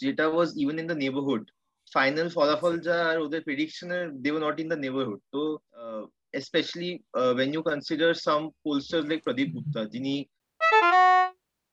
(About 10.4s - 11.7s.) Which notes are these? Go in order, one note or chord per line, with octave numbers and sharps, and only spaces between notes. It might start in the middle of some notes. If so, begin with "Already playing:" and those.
E5
A4
F4
F#4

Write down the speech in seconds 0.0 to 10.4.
যেটা was even in the neighbourhood final ফলাফল যা আর ওদের প্রেডিকশনের they not in the neighbourhood তো especially uh, when you consider some pollsters like Pradeep Gupta যিনি